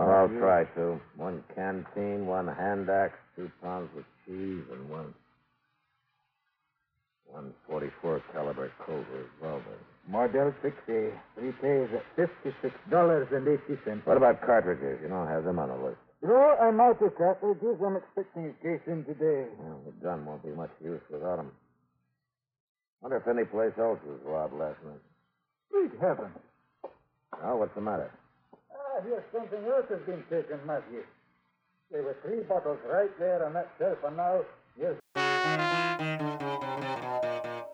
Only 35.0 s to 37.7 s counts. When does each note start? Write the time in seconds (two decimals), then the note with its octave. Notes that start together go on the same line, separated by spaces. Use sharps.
35.16 C#3 F#4
35.44 D#3
35.57 F4
35.71 E3
35.99 D#3
36.19 D3
36.40 C#3
36.61 C3
36.77 C#3
36.81 C3
36.96 A#2
37.02 B2
37.23 A#2
37.44 A#2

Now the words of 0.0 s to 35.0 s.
Oh, I'll Matthew. try to. One canteen, one hand axe, two pounds of cheese, and one. 144 caliber Colt revolver. Model 6A, retails at $56.80. What about cartridges? You don't have them on the list. No, I'm out of cartridges. I'm expecting a case in today. Well, the gun won't be much use without them. Wonder if any place else was robbed last night. Good heavens. Now, what's the matter? Ah, here's something else has been taken, Matthew. There were three bottles right there on that shelf, and now there's